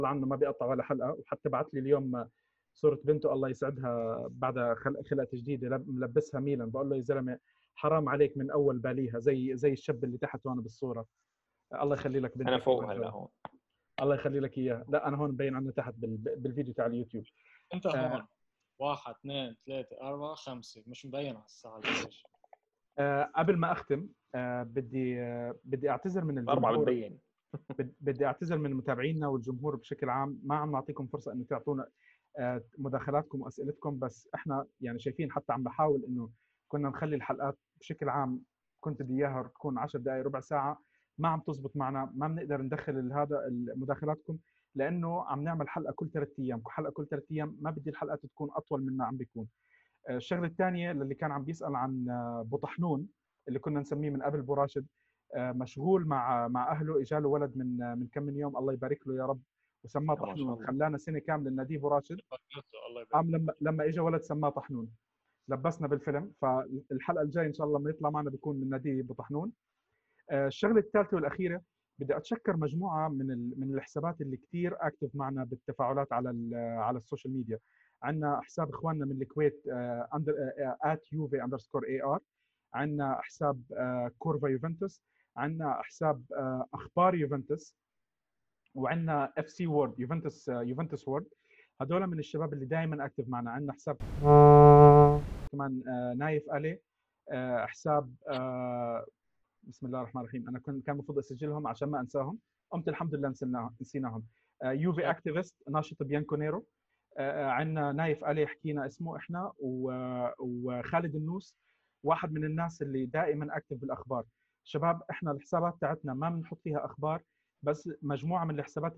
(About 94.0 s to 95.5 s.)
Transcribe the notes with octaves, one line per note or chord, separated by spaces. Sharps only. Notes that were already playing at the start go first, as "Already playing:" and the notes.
D3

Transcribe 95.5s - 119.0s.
كمان آه، نايف آلي آه، حساب آه، بسم الله الرحمن الرحيم. أنا كنت كان المفروض أسجلهم عشان ما أنساهم. قمت الحمد لله نسيناهم نسيناهم. آه، يوفي activist ناشط بيانكونيرو آه، عندنا نايف آلي حكينا اسمه إحنا و- وخالد النوس واحد من الناس اللي دائما active بالأخبار. شباب إحنا الحسابات تاعتنا ما بنحط فيها أخبار بس مجموعة من الحسابات